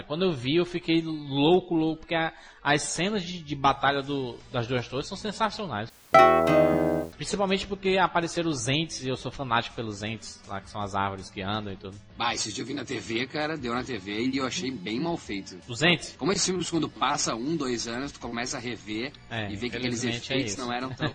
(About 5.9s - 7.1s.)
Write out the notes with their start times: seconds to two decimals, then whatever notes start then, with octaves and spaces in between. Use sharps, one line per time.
6.14 E2 F#4 E5 G5
6.47 D#3 D#4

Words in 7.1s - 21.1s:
Principalmente porque apareceram os entes, e eu sou fanático pelos entes, lá que são as árvores que andam e tudo. Bah, esse dia eu vi na TV, cara, deu na TV e eu achei bem mal feito. Os entes? Como esse filme do segundo passa um, dois anos, tu começa a rever É, e vê que aqueles efeitos é não eram tão.